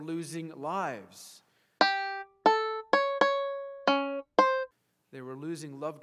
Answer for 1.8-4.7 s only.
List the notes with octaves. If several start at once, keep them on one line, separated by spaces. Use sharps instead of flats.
G4
A4
C#5
C#5
C#4
C5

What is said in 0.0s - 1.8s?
losing lives,